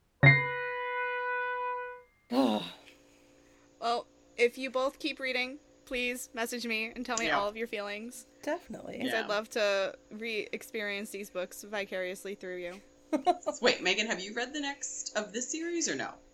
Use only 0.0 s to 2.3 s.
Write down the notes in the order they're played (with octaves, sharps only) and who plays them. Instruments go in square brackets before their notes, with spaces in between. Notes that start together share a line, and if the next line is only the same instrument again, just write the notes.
[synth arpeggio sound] C#3 [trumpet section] B4 [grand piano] A#6 C7